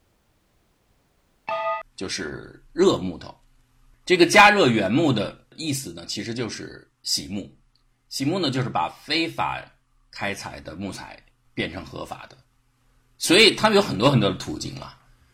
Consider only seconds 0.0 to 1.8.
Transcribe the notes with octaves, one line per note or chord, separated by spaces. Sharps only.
E5 A5 D#6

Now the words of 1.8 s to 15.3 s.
就是热木头，这个加热原木的意思呢，其实就是洗木。洗木呢，就是把非法开采的木材变成合法的，所以他们有很多很多的途径了。